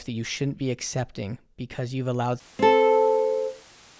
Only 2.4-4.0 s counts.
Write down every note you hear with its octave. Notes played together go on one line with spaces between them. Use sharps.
C4 A4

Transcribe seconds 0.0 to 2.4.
that you shouldn't be accepting because you've allowed